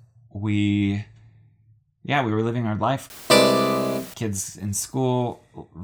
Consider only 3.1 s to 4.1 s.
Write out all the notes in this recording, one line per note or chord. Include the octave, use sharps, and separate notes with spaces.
C2 G#3 B4 D5 A5 D6